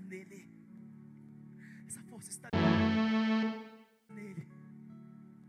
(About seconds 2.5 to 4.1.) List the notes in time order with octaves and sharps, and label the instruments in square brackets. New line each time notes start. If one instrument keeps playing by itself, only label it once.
[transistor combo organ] F#2 E3 A3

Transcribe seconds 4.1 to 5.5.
nele.